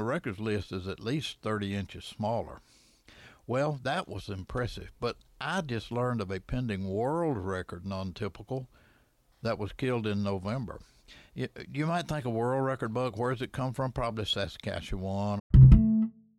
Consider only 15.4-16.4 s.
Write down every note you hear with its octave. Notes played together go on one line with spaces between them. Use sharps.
C3
E3
A3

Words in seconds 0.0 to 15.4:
the records list is at least 30 inches smaller. Well that was impressive but i just learned of a pending world record non-typical that was killed in november. You, you might think a world record buck where does it come from? Probably saskatchewan